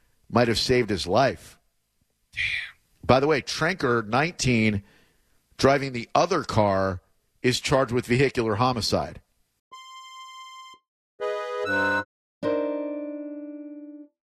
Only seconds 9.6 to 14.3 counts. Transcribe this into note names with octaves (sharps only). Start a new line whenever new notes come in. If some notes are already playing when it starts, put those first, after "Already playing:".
C6
G#4 B4 D#5
G2 D#4 C5 E6 F#6
D4 D#4 A#4 C5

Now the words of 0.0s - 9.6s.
might have saved his life. Damn. By the way, Trenker, 19, driving the other car, is charged with vehicular homicide.